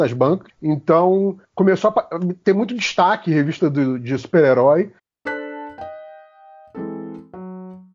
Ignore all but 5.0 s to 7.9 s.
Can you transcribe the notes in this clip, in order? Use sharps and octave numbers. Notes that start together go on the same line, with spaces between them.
D4 A4 C5 A5 F#6 B6
D#5 G5
E3 G#3 C4 A4
F#3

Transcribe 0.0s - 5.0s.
das bancas. Então, começou a ter muito destaque revista do- de super-herói.